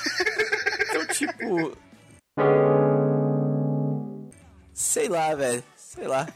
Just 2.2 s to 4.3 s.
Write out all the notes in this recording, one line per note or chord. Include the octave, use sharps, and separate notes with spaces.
D3 G#3 B3 C#4 G4 G#4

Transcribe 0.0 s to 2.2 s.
Então, tipo,